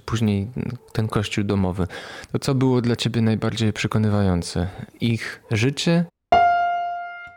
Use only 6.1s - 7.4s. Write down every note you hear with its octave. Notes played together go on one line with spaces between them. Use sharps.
F5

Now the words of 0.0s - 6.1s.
później ten kościół domowy, to co było dla ciebie najbardziej przekonywające? Ich życie,